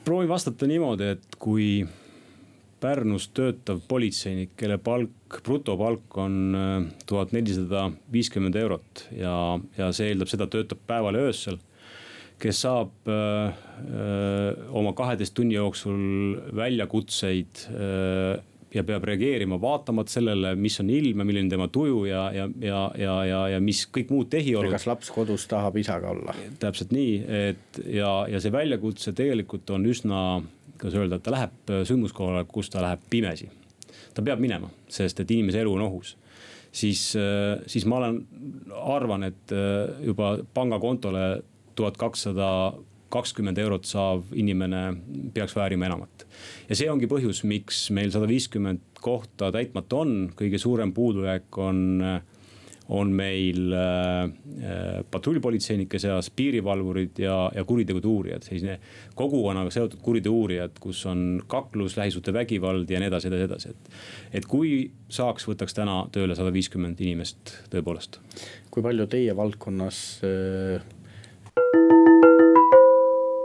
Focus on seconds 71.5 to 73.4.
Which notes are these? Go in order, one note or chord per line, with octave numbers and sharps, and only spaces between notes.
B4
E4
E4
E4
B4
E4
B5
C5